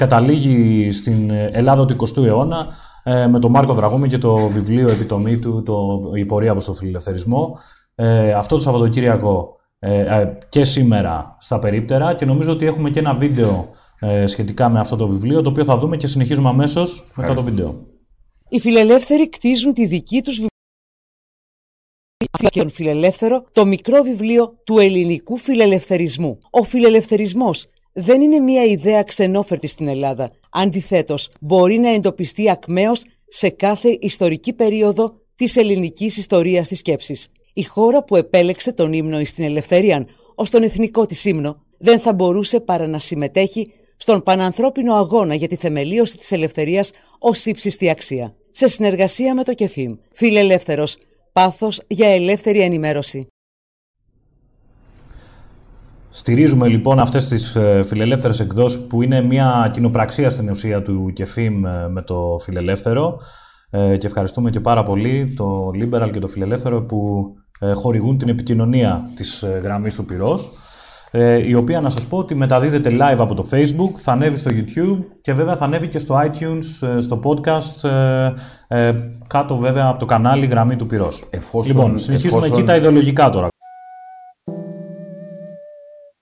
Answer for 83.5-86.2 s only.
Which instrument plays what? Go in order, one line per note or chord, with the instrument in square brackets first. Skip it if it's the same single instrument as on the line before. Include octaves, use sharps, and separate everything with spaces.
[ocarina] F#5
[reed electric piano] E3 F3 G3 [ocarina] D5